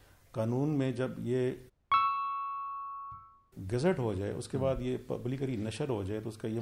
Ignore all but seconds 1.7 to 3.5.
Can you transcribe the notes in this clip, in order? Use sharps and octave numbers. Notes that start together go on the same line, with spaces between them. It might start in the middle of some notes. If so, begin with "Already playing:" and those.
C#6 E6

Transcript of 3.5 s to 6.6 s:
گزٹ ہو جائے اس کے بعد یہ پبلکری نشر ہو جائے تو اس کا یہ